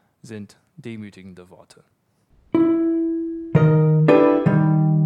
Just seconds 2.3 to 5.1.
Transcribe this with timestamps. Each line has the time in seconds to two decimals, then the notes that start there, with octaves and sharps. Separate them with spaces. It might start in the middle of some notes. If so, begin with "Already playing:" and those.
2.55 E4
3.55 D#3 A#4 D#5
4.08 D4 E4 G4 A4 B4
4.46 D#3 G3